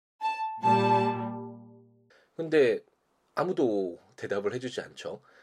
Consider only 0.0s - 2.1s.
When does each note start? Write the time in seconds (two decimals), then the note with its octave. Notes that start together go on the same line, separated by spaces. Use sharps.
0.21 A5
0.62 A#2 G3 A5